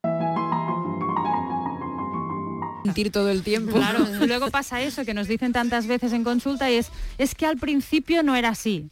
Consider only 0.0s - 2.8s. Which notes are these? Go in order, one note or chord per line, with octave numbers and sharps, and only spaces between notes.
E3 E5
E3 G#5
E3 C6
E3 A#5
F3 C6
G2
G2 C#6
C6
G2 A#5
G#5
F2 A#5
F3 G#5
C#3 A#5
F2 C6
G2 C6
E3 C#6
G2 C6
E3
A#5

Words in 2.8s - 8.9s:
mentir todo el tiempo. Claro, luego pasa eso que nos dicen tantas veces en consulta y es, es que al principio no era así.